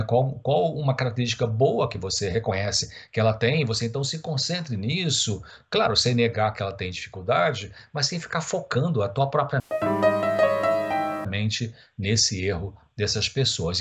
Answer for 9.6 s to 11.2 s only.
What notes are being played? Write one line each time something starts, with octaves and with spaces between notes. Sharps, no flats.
D#5
G#2 G3 E5
D#5
E5
D#5
C#5
E5
G5